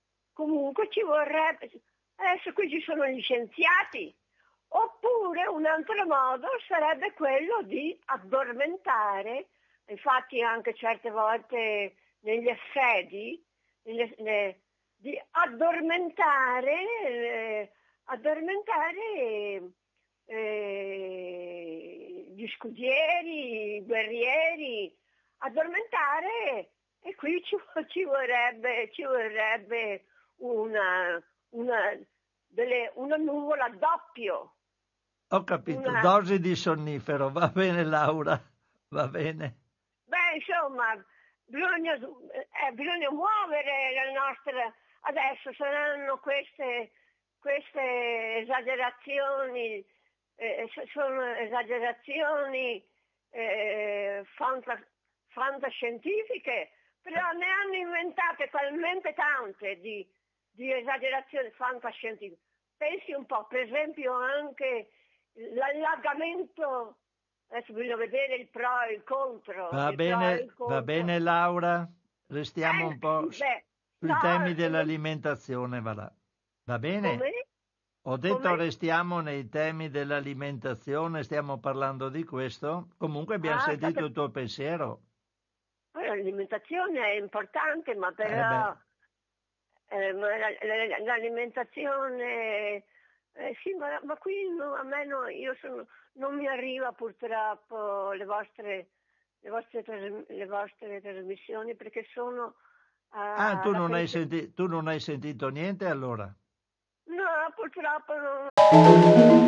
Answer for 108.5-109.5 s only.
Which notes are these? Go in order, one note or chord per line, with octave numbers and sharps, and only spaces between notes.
D5 D#5 G5 G#5 B5
E3 D#4 A4 E5 A5
F3 F4 G#4 B4 A5
D#5 A5
A#3 B3 A#4 D#5
E4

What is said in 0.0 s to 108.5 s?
Comunque ci vorrebbe, adesso qui ci sono gli scienziati, oppure un altro modo sarebbe quello di addormentare, infatti anche certe volte negli assedi, nelle, di addormentare, eh, addormentare eh, gli scudieri, i guerrieri, addormentare e qui ci, ci vorrebbe, ci vorrebbe una, una, delle, una nuvola doppio. Ho capito, una... dosi di sonnifero, va bene Laura, va bene. Beh, insomma, bisogna, eh, bisogna muovere la nostra... Adesso saranno queste, queste esagerazioni eh, sono esagerazioni eh, fanta, fantascientifiche, però ne hanno inventate talmente tante di, di esagerazioni fantascientifiche. Pensi un po', per esempio anche l'allagamento, adesso bisogna vedere il pro e il contro. Va, il bene, il contro. va bene Laura, restiamo eh, un po' beh, sui no, temi dell'alimentazione, va, va bene? Come? Ho detto Come? restiamo nei temi dell'alimentazione, stiamo parlando di questo. Comunque abbiamo ah, sentito state... il tuo pensiero. L'alimentazione è importante, ma però eh eh, l'alimentazione eh, sì, ma, ma qui no, a me no, io sono, non mi arriva purtroppo le vostre, le vostre, le vostre trasmissioni perché sono... ah, tu non, senti, tu non hai sentito niente allora? No, purtroppo non...